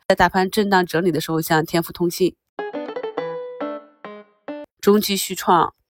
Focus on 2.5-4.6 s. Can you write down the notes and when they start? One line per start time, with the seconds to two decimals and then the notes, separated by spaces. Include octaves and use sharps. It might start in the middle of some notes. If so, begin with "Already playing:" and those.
2.59 G#4
2.73 B3 D4
2.88 A4
2.96 B4
3.03 A4
3.17 E3 B4
3.60 A3 D4
4.04 G#3
4.48 D4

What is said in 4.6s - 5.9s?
中继续创。